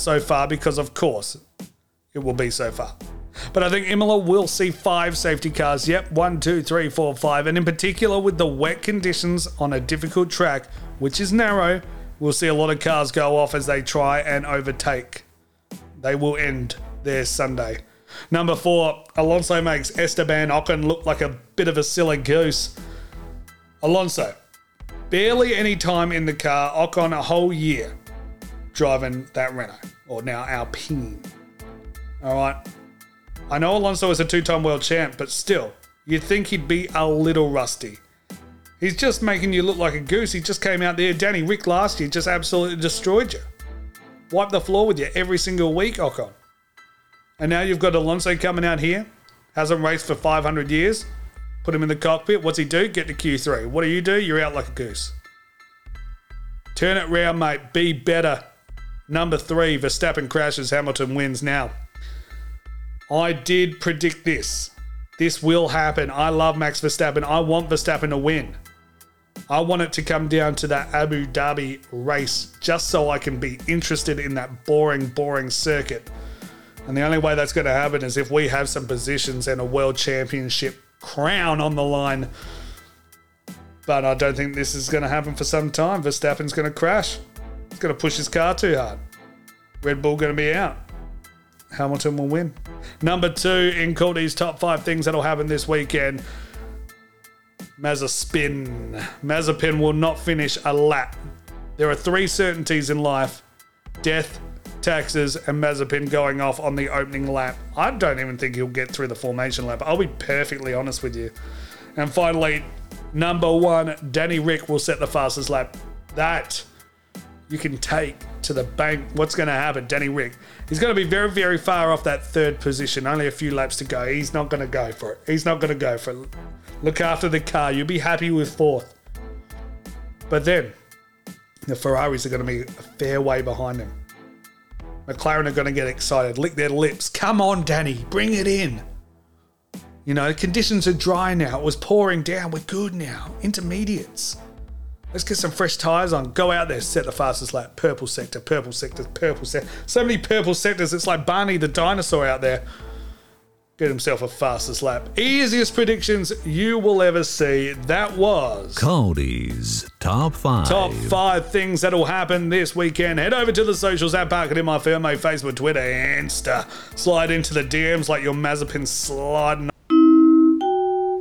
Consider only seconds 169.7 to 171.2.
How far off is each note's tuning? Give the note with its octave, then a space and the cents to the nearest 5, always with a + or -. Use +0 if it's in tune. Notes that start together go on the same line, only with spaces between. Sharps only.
C4 +20 E4 -40
F#4 +0 G5 +0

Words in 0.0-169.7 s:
so far because, of course, it will be so far. But I think Imola will see five safety cars. Yep, one, two, three, four, five. And in particular, with the wet conditions on a difficult track, which is narrow, We'll see a lot of cars go off as they try and overtake. They will end their Sunday. Number four, Alonso makes Esteban Ocon look like a bit of a silly goose. Alonso, barely any time in the car, Ocon a whole year driving that Renault, or now Alpine. All right. I know Alonso is a two time world champ, but still, you'd think he'd be a little rusty. He's just making you look like a goose. He just came out there. Danny Rick last year just absolutely destroyed you. Wiped the floor with you every single week, Ocon. And now you've got Alonso coming out here. Hasn't raced for 500 years. Put him in the cockpit. What's he do? Get to Q3. What do you do? You're out like a goose. Turn it round, mate. Be better. Number three, Verstappen crashes. Hamilton wins now. I did predict this. This will happen. I love Max Verstappen. I want Verstappen to win. I want it to come down to that Abu Dhabi race just so I can be interested in that boring, boring circuit. And the only way that's going to happen is if we have some positions and a world championship crown on the line. But I don't think this is going to happen for some time. Verstappen's going to crash. He's going to push his car too hard. Red Bull going to be out. Hamilton will win. Number two in Courtney's top five things that'll happen this weekend. Mazepin. Mazepin will not finish a lap. There are three certainties in life: death, taxes, and Mazepin going off on the opening lap. I don't even think he'll get through the formation lap. I'll be perfectly honest with you. And finally, number one, Danny Rick will set the fastest lap. That you can take to the bank. What's going to happen? Danny Rick. He's going to be very, very far off that third position. Only a few laps to go. He's not going to go for it. He's not going to go for it. Look after the car. You'll be happy with fourth. But then, the Ferraris are going to be a fair way behind him. McLaren are going to get excited, lick their lips. Come on, Danny, bring it in. You know, conditions are dry now. It was pouring down. We're good now. Intermediates. Let's get some fresh tyres on. Go out there, set the fastest lap. Purple sector, purple sector, purple sector. So many purple sectors. It's like Barney the dinosaur out there. Get himself a fastest lap. Easiest predictions you will ever see. That was Cody's Top 5. top five things that'll happen this weekend. Head over to the socials at Park It in my firmo, Facebook, Twitter, Insta. Slide into the DMs like your Mazepin sliding